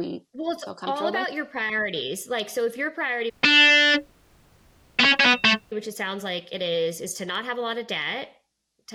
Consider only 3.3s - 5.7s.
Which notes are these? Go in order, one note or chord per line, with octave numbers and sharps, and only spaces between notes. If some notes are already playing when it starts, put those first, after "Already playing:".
D4
B3
C#4
C#4
B3
A3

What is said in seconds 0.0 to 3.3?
we well it's all about with. your priorities like so if your priority